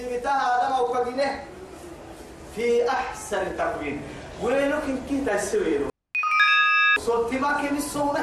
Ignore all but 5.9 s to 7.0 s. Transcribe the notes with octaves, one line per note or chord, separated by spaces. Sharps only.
D#7
D#6
D7
G#6
E7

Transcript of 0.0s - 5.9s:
بتها دم وكبنه في أحسن تقويم. ولينك إن كيتا يسوينه